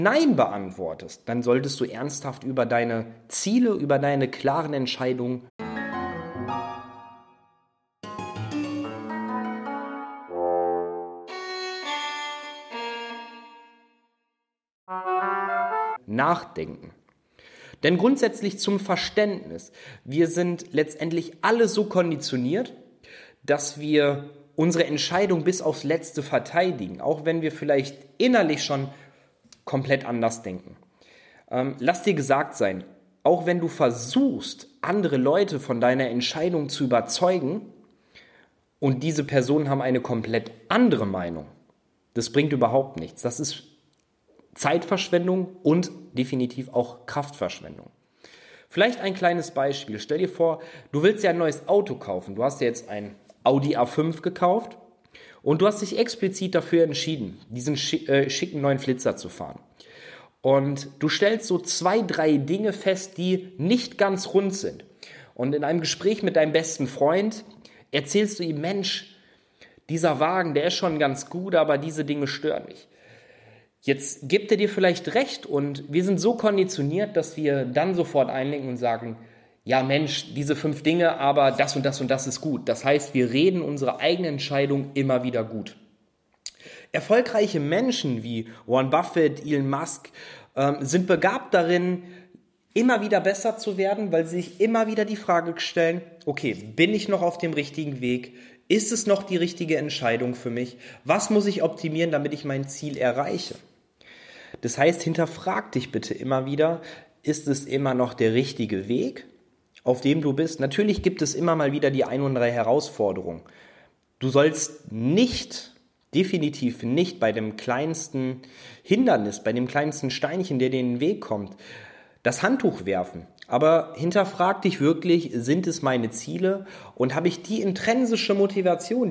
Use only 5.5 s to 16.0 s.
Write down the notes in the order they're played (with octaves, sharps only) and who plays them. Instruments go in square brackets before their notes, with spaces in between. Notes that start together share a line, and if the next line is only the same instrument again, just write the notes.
[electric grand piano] E2 A3
C#4 G#6 A#6
[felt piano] F2 [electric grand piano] F#5 C6
[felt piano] E3
G#1 B2
[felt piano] F5 D#6 [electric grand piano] G#5 A#5 D6
[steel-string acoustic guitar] G#3
G#5
A2
D4
C#5
[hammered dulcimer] A2
D#4
B3
F#5
C#4
[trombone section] F2
[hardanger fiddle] F#4
D4
A#3
[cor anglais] F#3
F#4
G3
F5
A4